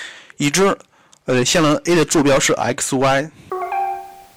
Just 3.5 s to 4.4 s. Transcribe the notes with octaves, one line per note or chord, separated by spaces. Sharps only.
F#4
F5
G5